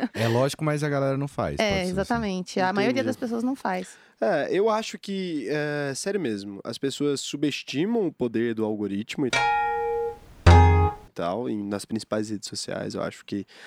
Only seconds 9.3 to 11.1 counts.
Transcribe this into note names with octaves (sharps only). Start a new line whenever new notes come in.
A#4 G#5
F2 D#3 G#4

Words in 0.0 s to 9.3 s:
É lógico, mas a galera não faz. É, assim. exatamente. A maioria Entendi. das pessoas não faz. É, eu acho que, é, sério mesmo, as pessoas subestimam o poder do algoritmo e